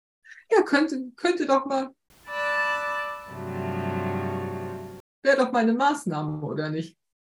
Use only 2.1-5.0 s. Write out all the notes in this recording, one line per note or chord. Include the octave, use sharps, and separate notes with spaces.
D5 A5 B5 D6 E6 F#6
G2 C3 F3 F#3 A3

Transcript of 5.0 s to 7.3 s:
wäre doch mal eine Maßnahme, oder nicht?